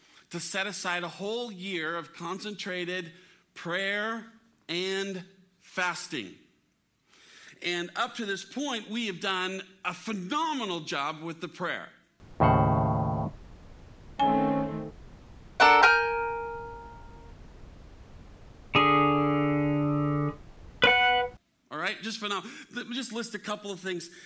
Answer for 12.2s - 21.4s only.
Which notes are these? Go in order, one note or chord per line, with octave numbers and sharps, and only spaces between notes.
D#2 A2 C#3 C5 F#5
D#3 A3 C4 C#4 G#5
D4 A4 A#4 F#5
A#4 G#5 F6 G6
D3 G#4
B4 F#5